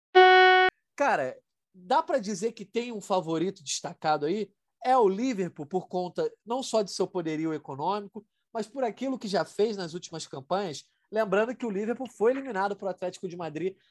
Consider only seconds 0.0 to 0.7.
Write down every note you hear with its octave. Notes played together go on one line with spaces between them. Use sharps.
F#4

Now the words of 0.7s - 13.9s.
Cara, dá para dizer que tem um favorito destacado aí? É o Liverpool por conta não só de seu poderio econômico, mas por aquilo que já fez nas últimas campanhas. Lembrando que o Liverpool foi eliminado para o Atlético de Madrid